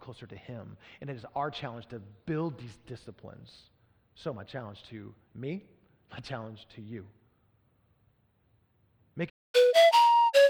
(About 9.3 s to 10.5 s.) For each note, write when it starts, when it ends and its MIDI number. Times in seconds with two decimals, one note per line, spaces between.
9.55 9.72 71
9.74 9.90 76
9.92 10.28 82
10.34 10.45 73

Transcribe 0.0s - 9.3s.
closer to Him. And it is our challenge to build these disciplines so, my challenge to me, my challenge to you. Make